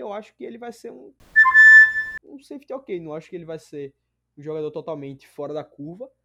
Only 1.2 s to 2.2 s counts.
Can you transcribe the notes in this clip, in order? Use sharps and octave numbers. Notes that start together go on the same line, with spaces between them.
A6
C6
A6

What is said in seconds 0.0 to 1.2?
e eu acho que ele vai ser um,